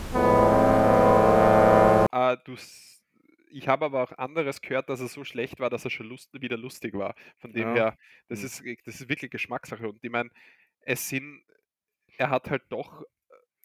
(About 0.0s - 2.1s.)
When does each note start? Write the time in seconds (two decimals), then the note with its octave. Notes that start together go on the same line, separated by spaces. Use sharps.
0.13 A2 F3 G#3 B3
0.49 C4
0.85 B3
1.20 A#3
1.57 B3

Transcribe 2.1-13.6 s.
Äh, du ich habe aber auch anderes gehört, dass er so schlecht war, dass er schon lust wieder lustig war. Von dem Ja. her, das Hm. ist das ist wirklich Geschmackssache und ich meine, es sind er hat halt doch, äh,